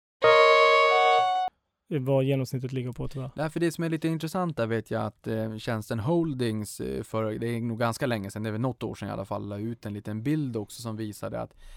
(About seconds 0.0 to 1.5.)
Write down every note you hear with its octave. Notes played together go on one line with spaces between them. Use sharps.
A#4 C#5 D#5 C6
F#5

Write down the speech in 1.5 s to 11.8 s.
vad genomsnittet ligger på tyvärr. Därför det som är lite intressant där vet jag att eh, tjänsten Holdings eh, för, det är nog ganska länge sedan, det är väl något år sedan i alla fall, la ut en liten bild också som visade att